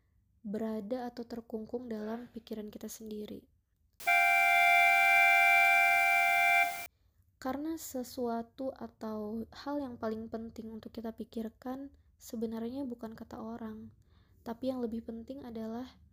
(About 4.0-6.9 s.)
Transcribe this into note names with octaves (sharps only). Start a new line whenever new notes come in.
F5 G5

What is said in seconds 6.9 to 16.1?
karena sesuatu atau hal yang paling penting untuk kita pikirkan sebenarnya bukan kata orang tapi yang lebih penting adalah